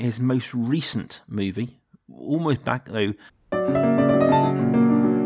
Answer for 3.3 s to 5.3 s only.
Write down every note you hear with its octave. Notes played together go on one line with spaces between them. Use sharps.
F#3 D5
C#3
E5
A#3
C#3 D5
F#3 D5
D#5
C#3 A5
F#3
A#2
A#3
D4
F#3